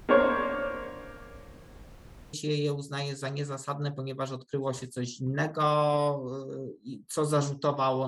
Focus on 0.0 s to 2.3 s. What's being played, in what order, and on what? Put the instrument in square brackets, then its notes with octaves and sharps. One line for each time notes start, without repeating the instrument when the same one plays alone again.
[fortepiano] A#3 D4 C5 C#5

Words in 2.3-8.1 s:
się je uznaje za niezasadne, ponieważ odkryło się coś innego, e, co zarzutowało